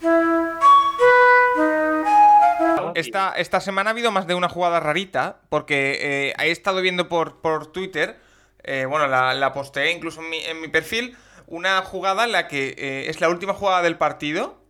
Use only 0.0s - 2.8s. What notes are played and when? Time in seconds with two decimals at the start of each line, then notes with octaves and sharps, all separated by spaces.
0.01 E4
0.62 C#6
1.00 B4
1.56 D#4
2.05 G#5
2.41 F5
2.59 E4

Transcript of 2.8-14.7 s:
esta, esta semana ha habido más de una jugada rarita, porque eh, he estado viendo por, por Twitter, eh, bueno, la, la, posteé incluso en mi, en mi, perfil, una jugada en la que eh, es la última jugada del partido.